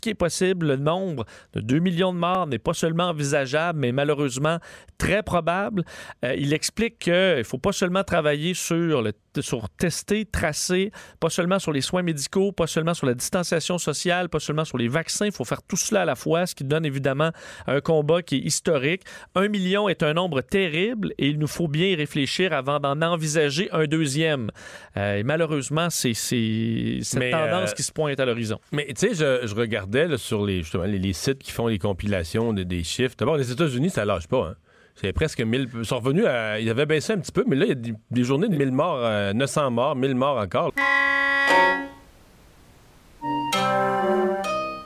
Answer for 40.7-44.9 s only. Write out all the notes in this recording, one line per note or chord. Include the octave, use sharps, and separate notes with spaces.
C#4 C6 B6
C#3 F3 F#3
C#3 B3 D4 A#5
C3 G3 C4 D5
G#3 F#4
C2 D#5